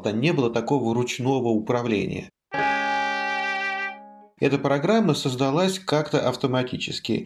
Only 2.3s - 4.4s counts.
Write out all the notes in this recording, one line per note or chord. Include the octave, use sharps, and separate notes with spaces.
G#3 C#4 G4